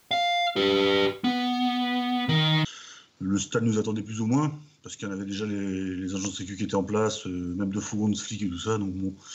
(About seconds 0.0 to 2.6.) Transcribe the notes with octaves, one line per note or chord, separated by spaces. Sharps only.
F5
G4 B4
B3
D#3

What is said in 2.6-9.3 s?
Le stade nous attendait plus ou moins parce qu'il y en avait déjà les, les agents de sécurité qui étaient en place, même de fourgons de flics et tout ça. Donc bon,